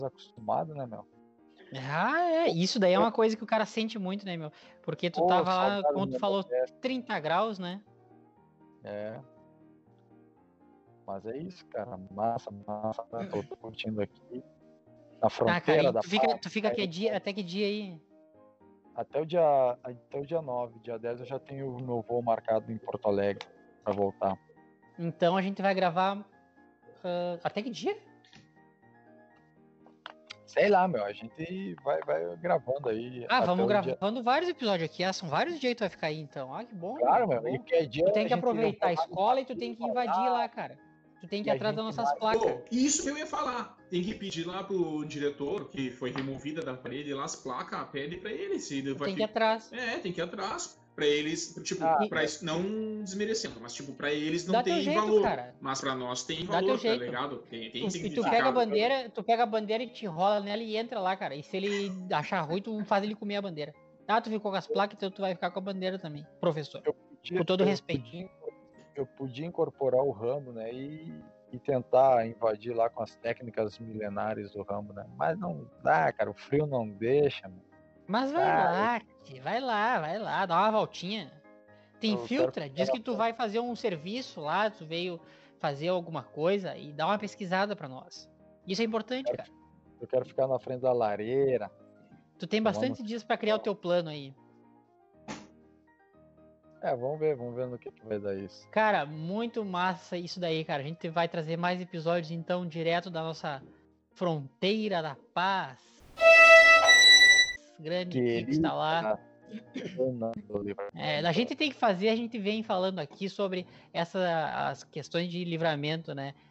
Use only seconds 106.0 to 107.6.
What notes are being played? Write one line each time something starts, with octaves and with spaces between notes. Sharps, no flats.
E5
B6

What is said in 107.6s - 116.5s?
Grande que está lá. É, a gente tem que fazer, a gente vem falando aqui sobre essa, as questões de livramento, né?